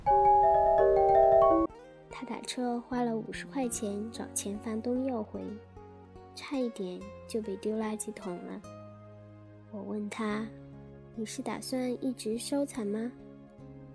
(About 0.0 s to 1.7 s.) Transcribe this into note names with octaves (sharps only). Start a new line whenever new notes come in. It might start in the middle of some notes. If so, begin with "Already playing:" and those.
G4 C#5 G#5
G#5
E5
D#5
E5
G4 A#4 C#5 D#5
G5
G5
E5
D#5
E5
C#6
E4 C#5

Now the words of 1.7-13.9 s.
他打车花了五十块钱找前房东要回，差一点就被丢垃圾桶了。我问他：“你是打算一直收藏吗？”